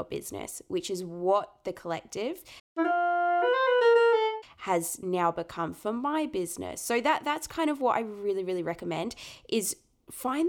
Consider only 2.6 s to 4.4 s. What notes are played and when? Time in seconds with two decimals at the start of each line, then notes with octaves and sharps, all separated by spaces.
2.77 E4
2.85 F4
3.43 B4
3.54 C5
3.67 B4
3.81 A#4
3.95 A#4
4.13 A4